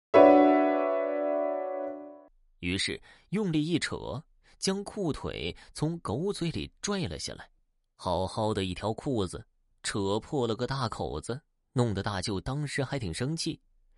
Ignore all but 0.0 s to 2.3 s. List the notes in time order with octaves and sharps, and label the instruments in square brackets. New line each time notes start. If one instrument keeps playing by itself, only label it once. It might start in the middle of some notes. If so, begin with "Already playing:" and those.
[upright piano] D4 F#4 B4 C#5 E5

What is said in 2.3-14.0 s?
于是用力一扯，将裤腿从狗嘴里拽了下来，好好的一条裤子，扯破了个大口子，弄得大舅当时还挺生气，